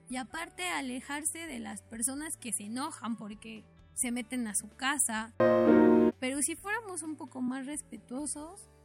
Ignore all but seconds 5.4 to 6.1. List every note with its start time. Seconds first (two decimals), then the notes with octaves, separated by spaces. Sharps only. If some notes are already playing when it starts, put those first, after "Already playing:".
Already playing: A#2 C5 D#5
5.65 F#3 A#3 D#4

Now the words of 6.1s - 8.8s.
Pero si fuéramos un poco más respetuosos